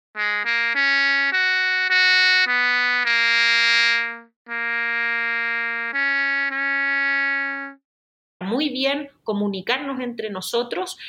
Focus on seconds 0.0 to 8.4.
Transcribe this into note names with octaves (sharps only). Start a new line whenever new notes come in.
G#3
A#3
C#4
F#4
F#4
B3
A#3
A#3
C#4
C#4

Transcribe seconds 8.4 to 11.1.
muy bien comunicarnos entre nosotros